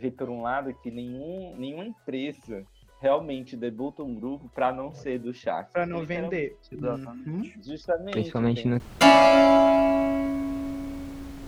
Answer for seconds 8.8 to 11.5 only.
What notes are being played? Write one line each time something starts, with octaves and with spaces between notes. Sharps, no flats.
C#4 E4 D5 F5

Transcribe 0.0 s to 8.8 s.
ver por um lado que nenhum, nenhuma empresa realmente debuta um grupo para não ser do charts. Para não vender. Exatamente. Justamente. Principalmente no